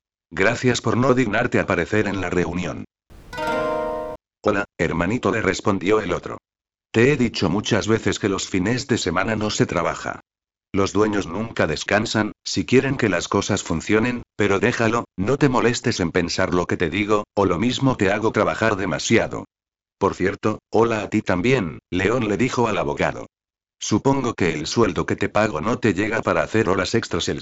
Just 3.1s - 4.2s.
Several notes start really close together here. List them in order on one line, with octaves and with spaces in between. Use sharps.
B4 D#4 A#4 A#3 C4